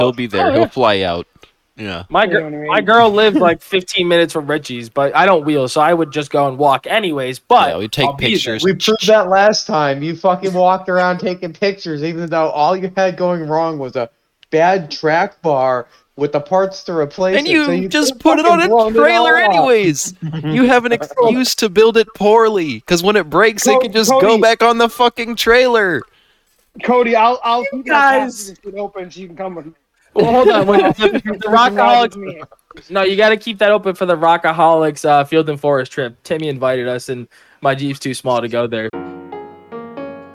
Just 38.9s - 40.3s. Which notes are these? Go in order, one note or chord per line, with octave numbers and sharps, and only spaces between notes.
F#2 F3 A#4
G#4
A#3
C#4